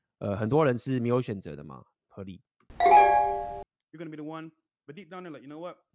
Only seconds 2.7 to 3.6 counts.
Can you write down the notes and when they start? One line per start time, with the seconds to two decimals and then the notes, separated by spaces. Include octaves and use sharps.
2.80 F5
2.86 G4
2.91 G#5
2.96 D5